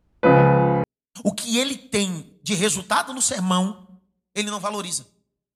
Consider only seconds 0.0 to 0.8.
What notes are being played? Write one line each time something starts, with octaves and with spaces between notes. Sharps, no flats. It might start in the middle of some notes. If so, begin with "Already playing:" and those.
C#2 C#3 F3 B4